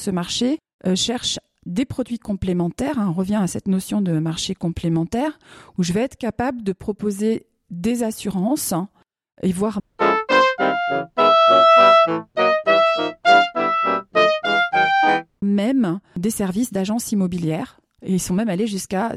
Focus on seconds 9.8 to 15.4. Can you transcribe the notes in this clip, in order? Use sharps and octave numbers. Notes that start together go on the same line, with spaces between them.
A#2 F3 G#3 C#4 E4 A4
A#2 G3 B3 D4 C5
G#2 D#3 G3 C4 E4 F5
F#2 C#3 E3
D#3 G#3 B3 E5
A#2 F#3 A#3 C#4
B2 G3 B3
A2 E3 A3
B2 F#3 A#3 D#5
G#2 E3 G3 E5
A#2 F3 A#3 D#4
A2 E3 G3 B3 D4 F5
D3 G3 B3 E4 E5
B2 G3 A#3 C#4
F#2 D3 F3 A3 D#5
G2 E3 G#3 F5
G#2 D#3 F#3 G5
E3 G#3 B3 D#4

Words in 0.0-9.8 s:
ce marché cherchent des produits complémentaires. Hein, on revient à cette notion de marché complémentaire où je vais être capable de proposer des assurances et voire